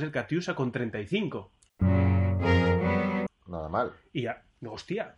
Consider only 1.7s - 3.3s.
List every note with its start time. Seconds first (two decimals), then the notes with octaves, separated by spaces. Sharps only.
1.82 F#2 A#2 C#3 F#3
2.40 F2 G#4 A#4
2.80 F#3 G3 B3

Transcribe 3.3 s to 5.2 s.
Nada mal. Y ya, hostia,